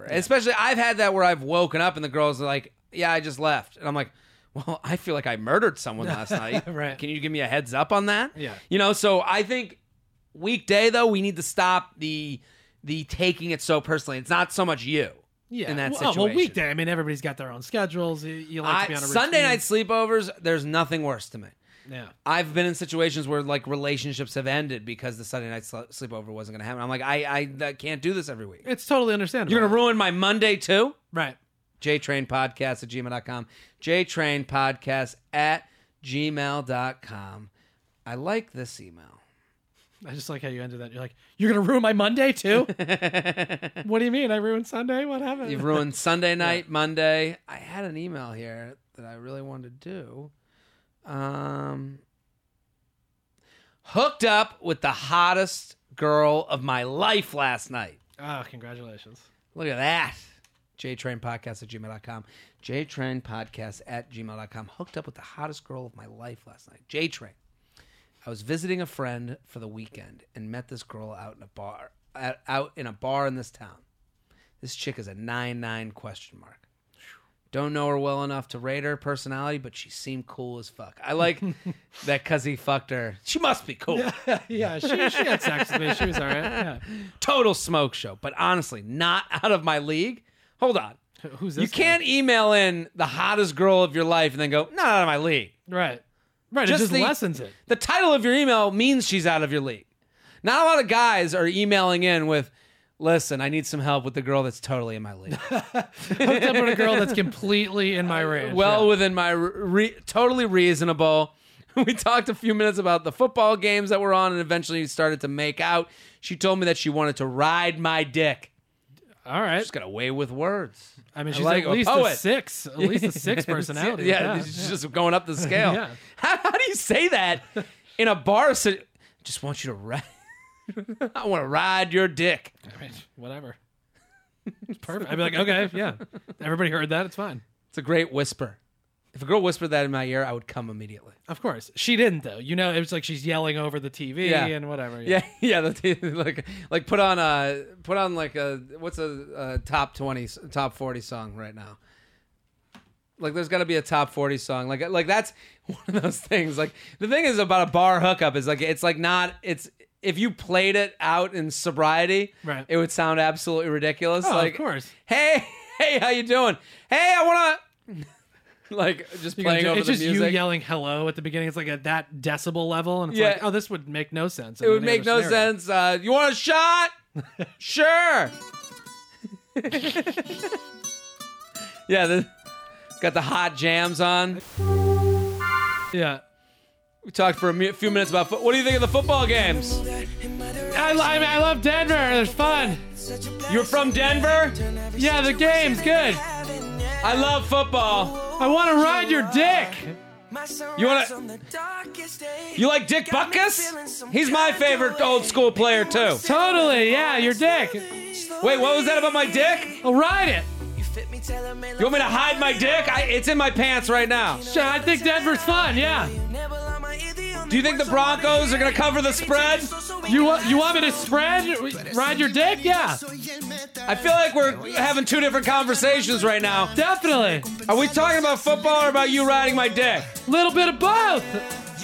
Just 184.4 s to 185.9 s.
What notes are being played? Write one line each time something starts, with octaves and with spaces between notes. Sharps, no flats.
F#2 G4
C6 D6 F6 F#6 A6 C7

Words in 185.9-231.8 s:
Yeah, We talked for a mi- few minutes about. Fo- what do you think of the football games? I, lo- I, mean, I love Denver. It's fun. You're from Denver. Yeah, the game's good. I love football. I want to ride your dick. You wanna- You like Dick Butkus? He's my favorite old school player too. Totally. Yeah, your dick. Wait, what was that about my dick? I'll ride it. You want me to hide my dick? I, it's in my pants right now. Sure, I think Denver's fun. Yeah. Do you think the Broncos are gonna cover the spread? You want you want me to spread ride your dick? Yeah, I feel like we're having two different conversations right now. definitely. Are we talking about football or about you riding my dick? Little bit of both.